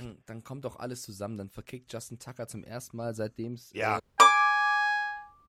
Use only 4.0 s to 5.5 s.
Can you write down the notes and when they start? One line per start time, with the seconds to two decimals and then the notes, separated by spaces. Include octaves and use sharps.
4.20 G#5 D6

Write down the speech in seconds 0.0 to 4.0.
liegt. dann, dann kommt doch alles zusammen. Dann verkickt Justin Tucker zum ersten Mal, seitdem es Ja.